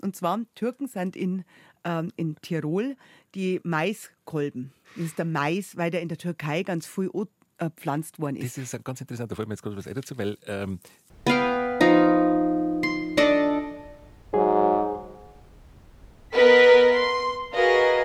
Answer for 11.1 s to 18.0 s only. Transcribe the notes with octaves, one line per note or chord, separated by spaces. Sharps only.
B3 B4 F5 G5
F3 D#4
C6
D4 A4 D5 D#5
G#2 F#3 G#4
B3 A#4 B4 D#5 B6
C6
F#4 G#4 A#4 B4 D#5 F5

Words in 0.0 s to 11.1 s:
Und zwar, Türken sind in, ähm, in Tirol die Maiskolben. Das ist der Mais, weil der in der Türkei ganz viel gepflanzt worden ist. Das ist ganz interessant, da fällt mir jetzt gerade was dazu, weil ähm,